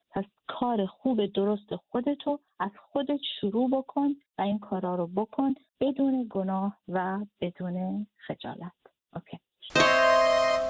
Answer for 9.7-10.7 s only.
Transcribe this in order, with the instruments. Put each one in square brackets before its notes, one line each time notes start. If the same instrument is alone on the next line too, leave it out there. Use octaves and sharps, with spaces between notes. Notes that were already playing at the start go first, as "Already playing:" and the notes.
[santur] C4 E5 E6 [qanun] C5 C#5 [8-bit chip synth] D#5 C6